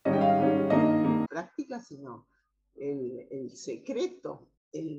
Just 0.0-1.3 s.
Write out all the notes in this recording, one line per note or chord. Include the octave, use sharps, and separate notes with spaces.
G#2 D#3 G3 C#4 D#5
G5
F5
G#2 D#3 G3 C#4
G2 D#3 A#3 D#5
D#3 A#3